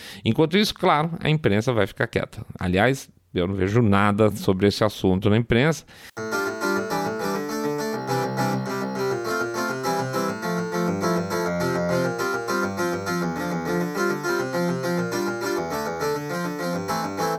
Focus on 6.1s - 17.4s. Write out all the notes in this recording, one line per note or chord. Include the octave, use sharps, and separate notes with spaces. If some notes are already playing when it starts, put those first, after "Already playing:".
A2
G3 D4 F4
A2
G3 D4 F4
A2
E3 G3 D4
A2
E3 G3 D4
D3
A3 D4
D3
A3 D4
C2
C3 E3 G3 D4
C2
C3 E3 G3 D4
C2
C3 G3
C2
C3 G3
A#2
A3 C4 F4
A#2
A3 C4 F4
C3
E3 G3 C4 E4
C3
E3 G3 C4 E4
A2
F3 A3
A2
F3 A3
G2
F3 A3 E4
G2
F3 A3 E4
F2
C3 F3 C4
F2
C3 F3 C4
A#2
G3 C4 F4
A#2
G3 C4 F4
G2
F3 C4 F4
G2
F3 C4 F4
E2
D3 F3
E2
D3 F3
D3
G3 C4 F4
D3
G3 C4 F4
C3
F3 C4
C3
F3 C4
A#2
G3 D4 F4
A#2
G3 D4 F4
E2
D3 A3 D4
E2
D3 A3 D4
D3
F3 C4
D3
F3 C4
G2
E3 A3 C4 E4
G2
E3 A3 C4 E4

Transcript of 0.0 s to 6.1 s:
Enquanto isso, claro, a imprensa vai ficar quieta. Aliás, eu não vejo nada sobre esse assunto na imprensa.